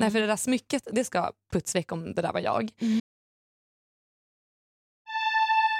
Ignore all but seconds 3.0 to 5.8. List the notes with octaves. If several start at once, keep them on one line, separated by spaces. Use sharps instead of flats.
A5